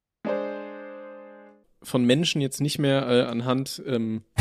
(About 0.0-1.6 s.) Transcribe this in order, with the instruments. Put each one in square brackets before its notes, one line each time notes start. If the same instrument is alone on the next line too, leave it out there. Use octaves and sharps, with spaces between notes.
[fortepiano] G#3 D4 C5